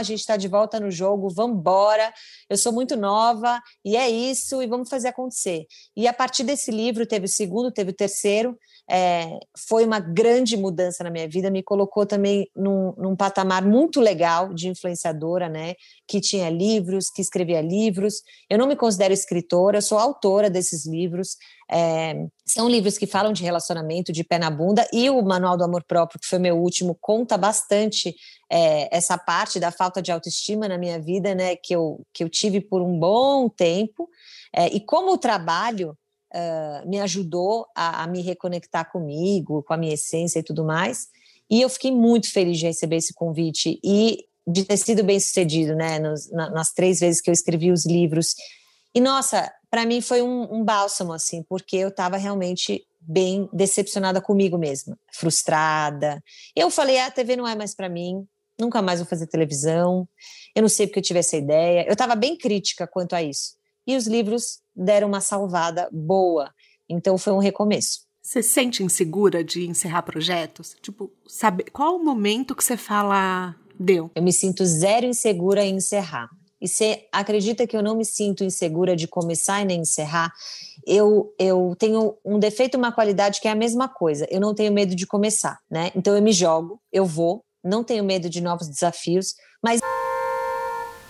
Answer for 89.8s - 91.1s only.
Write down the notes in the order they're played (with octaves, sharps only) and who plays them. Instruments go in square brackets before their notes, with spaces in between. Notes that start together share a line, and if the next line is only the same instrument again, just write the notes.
[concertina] A#4 A5 [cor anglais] C5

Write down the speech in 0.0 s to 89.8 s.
gente está de volta no jogo, vamos embora. Eu sou muito nova e é isso, e vamos fazer acontecer. E a partir desse livro, teve o segundo, teve o terceiro. É, foi uma grande mudança na minha vida, me colocou também num, num, patamar muito legal de influenciadora, né? Que tinha livros, que escrevia livros. Eu não me considero escritora, eu sou autora desses livros. É, são livros que falam de relacionamento, de pé na bunda, e o Manual do Amor Próprio, que foi meu último, conta bastante é, essa parte da falta de autoestima na minha vida, né? Que eu, que eu tive por um bom tempo. É, e como o trabalho uh, me ajudou a, a, me reconectar comigo, com a minha essência e tudo mais. E eu fiquei muito feliz de receber esse convite e de ter sido bem sucedido, né? Nos, na, nas três vezes que eu escrevi os livros. E nossa, para mim foi um, um bálsamo, assim, porque eu estava realmente bem decepcionada comigo mesma, frustrada. Eu falei: ah, a TV não é mais para mim, nunca mais vou fazer televisão, eu não sei porque eu tive essa ideia. Eu estava bem crítica quanto a isso. E os livros deram uma salvada boa. Então foi um recomeço. Você se sente insegura de encerrar projetos? Tipo, sabe qual o momento que você fala deu? Eu me sinto zero insegura em encerrar. E você acredita que eu não me sinto insegura de começar e nem encerrar? Eu, eu tenho um defeito e uma qualidade que é a mesma coisa. Eu não tenho medo de começar, né? Então eu me jogo, eu vou, não tenho medo de novos desafios, mas